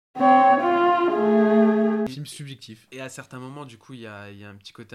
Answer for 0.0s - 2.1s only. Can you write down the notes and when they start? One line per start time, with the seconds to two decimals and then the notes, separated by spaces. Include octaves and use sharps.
0.17 C4 C#5
0.61 F4
1.10 A3 G#4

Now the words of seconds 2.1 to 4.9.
film subjectif. Et à certains moments, du coup, il y a, il y a un petit côté